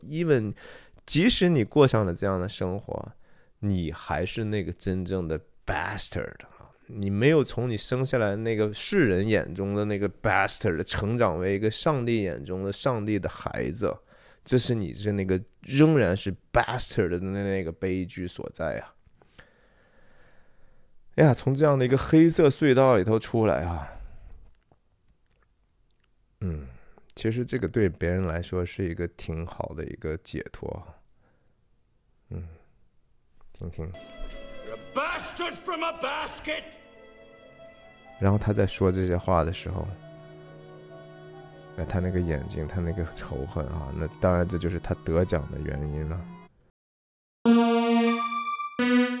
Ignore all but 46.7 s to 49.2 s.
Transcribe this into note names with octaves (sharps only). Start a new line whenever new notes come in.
A#3
D6
B3